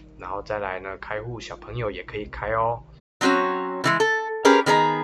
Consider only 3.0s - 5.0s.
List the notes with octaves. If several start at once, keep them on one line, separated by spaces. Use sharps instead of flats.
F#3 C4 C#4 F#4 C#5
B2 E3 G#3
A4
C#4 G4 G#4 A#4 B4
D#3 B3 G#4 C5 A#5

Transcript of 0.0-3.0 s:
然后再来呢，开户小朋友也可以开哦。